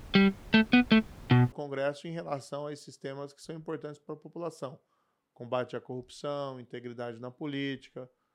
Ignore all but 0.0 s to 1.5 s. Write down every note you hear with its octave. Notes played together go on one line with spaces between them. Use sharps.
G3
A3
B3
A3
B2